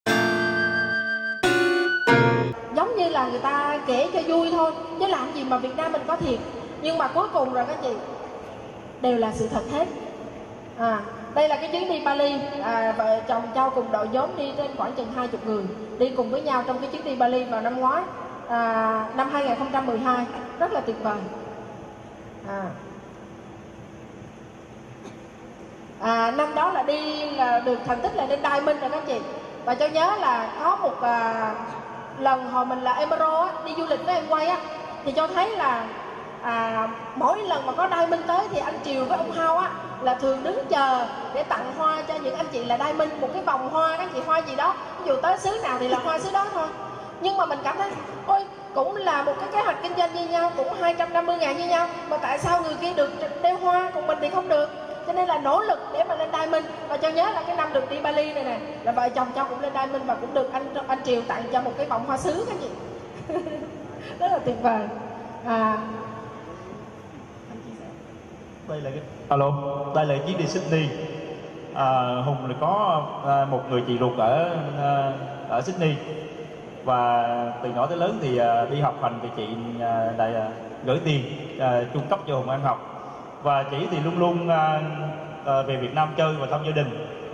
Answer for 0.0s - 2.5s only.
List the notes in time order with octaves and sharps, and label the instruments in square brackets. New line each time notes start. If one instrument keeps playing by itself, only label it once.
[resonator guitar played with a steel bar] F2 A#2 [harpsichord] A3 D4 F5 [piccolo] G6
[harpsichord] C#4 D4 F4 [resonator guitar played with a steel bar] F#4 [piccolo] F#6
[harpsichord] B1 F2 [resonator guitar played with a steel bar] C#3 A#3 A#4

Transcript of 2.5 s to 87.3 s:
giống như là người ta kể cho vui thôi. Chứ làm gì mà Việt Nam mình có thiệt. Nhưng mà cuối cùng rồi các chị đều là sự thật hết. À, đây là cái chuyến đi Bali. À, vợ chồng Châu cùng đội nhóm đi trên khoảng chừng 20 người đi cùng với nhau trong cái chuyến đi Bali vào năm ngoái à, năm 2012 rất là tuyệt vời. À. À, năm đó là đi là được thành tích là lên Diamond rồi các chị. Và cháu nhớ là có một à, lần hồi mình là Emerald á, đi du lịch với em quay á thì cho thấy là à, mỗi lần mà có Đai Minh tới thì anh Triều với ông Hao á là thường đứng chờ để tặng hoa cho những anh chị là Đai Minh một cái vòng hoa các chị hoa gì đó. Ví dụ tới xứ nào thì là hoa xứ đó thôi. Nhưng mà mình cảm thấy ôi cũng là một cái kế hoạch kinh doanh như nhau cũng 250 ngàn như nhau mà tại sao người kia được đeo hoa còn mình thì không được? Cho nên là nỗ lực để mà lên Đai Minh và cho nhớ là cái năm được đi Bali này nè là vợ chồng cho cũng lên Đai Minh và cũng được anh anh Triều tặng cho một cái vòng hoa sứ các chị. Rất là tuyệt vời. À, đây là cái alo. Đây là chuyến đi Sydney. À, hùng là có à, một người chị ruột ở à, ở Sydney. Và từ nhỏ tới lớn thì à, đi học hành thì chị à, đại à, gửi tiền à, trung cấp cho hùng ăn học. Và chị thì luôn luôn à, à, về Việt Nam chơi và thăm gia đình.